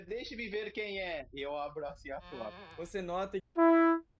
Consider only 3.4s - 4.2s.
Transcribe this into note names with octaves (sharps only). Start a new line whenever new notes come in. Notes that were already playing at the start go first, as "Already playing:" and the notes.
E4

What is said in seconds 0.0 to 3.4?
deixe-me ver quem é. E eu abro assim a porta. Você nota